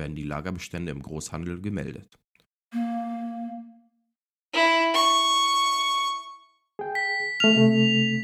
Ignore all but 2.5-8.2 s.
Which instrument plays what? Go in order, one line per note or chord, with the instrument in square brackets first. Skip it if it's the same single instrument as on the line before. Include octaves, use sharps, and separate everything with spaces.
[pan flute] A#3
[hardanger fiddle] E4
C#6
[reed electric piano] G#4 G5
[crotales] B6
[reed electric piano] A3 F6 [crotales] F7
[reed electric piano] C3 A3